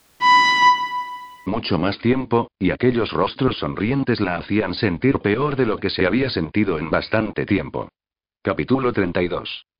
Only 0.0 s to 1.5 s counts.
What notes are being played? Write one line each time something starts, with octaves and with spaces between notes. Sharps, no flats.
B5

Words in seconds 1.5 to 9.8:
mucho más tiempo, y aquellos rostros sonrientes la hacían sentir peor de lo que se había sentido en bastante tiempo. Capítulo 32.